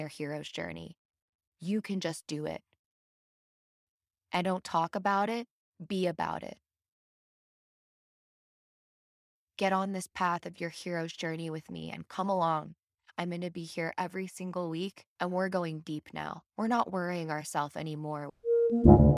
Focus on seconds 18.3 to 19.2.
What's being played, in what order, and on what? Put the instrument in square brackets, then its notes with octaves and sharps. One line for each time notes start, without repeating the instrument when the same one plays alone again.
[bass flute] A#4
A#3
[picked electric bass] D2 G#2 [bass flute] F4
[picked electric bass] D2 [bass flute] C#3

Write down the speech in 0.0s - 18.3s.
their hero's journey. You can just do it. And don't talk about it, be about it. Get on this path of your hero's journey with me and come along. I'm going to be here every single week and we're going deep now. We're not worrying ourselves anymore